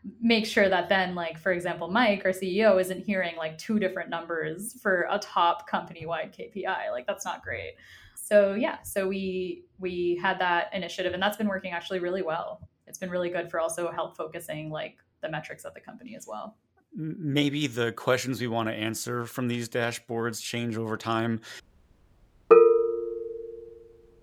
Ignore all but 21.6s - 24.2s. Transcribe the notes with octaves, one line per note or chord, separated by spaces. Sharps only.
F4 A4 A#4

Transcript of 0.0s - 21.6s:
makes sure that then like for example mike our ceo isn't hearing like two different numbers for a top company wide kpi like that's not great. So yeah so we we had that initiative and that's been working actually really well it's been really good for also help focusing like the metrics of the company as well. Maybe the questions we want to answer from these dashboards change over time.